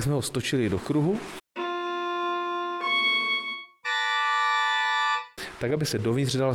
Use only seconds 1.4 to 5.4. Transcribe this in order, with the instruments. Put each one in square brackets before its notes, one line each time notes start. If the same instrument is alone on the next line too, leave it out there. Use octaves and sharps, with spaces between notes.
[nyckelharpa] F4
C#6
[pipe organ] B4 A5 D6 A#6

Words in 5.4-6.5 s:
tak aby se dovnitř dala